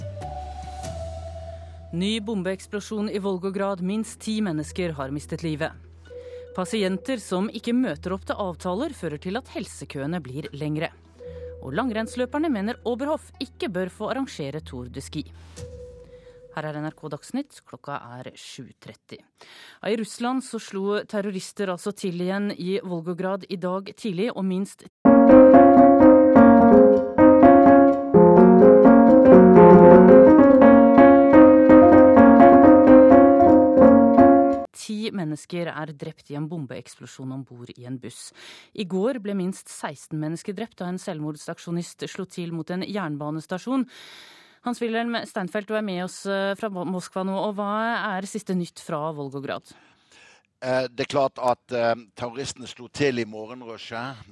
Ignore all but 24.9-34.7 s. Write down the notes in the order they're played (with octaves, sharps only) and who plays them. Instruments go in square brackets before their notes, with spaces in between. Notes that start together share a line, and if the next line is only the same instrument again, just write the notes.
[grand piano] A#3 C#4
C4 D#4
C#4 F4
C#4 F4
C4 D#4
A#3 C#4
A#3
G#3 C4
C4 D#4
C#4 F4
C#4 F4
F3 G#3
F#3 A#3
G#3 C4
A#3 C#4
C4 D#4
C4
F#3 A#3
F3 G#3
F#3
F3 G#3
C4
F#3 A#3
G#3 C4
D#4
C#4
C4
A#3 C#4
C#4 F4
C4 D#4
C4 D#4
F4
C4 D#4
A#3 C#4
C#4 F4
C#4
C4 D#4
C4 D#4
C#4 F4
F4
C4 D#4
C4
A#3 C#4
C#4 F4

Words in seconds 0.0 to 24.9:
Ny bombeeksplosjon i Volgograd. Minst ti mennesker har mistet livet. Pasienter som ikke møter opp til avtaler, fører til at helsekøene blir lengre. Og langrennsløperne mener Oberhof ikke bør få arrangere Tour de Ski. Her er NRK Dagsnytt, klokka er 7.30. I Russland så slo terrorister altså til igjen i Volgograd i dag tidlig, og minst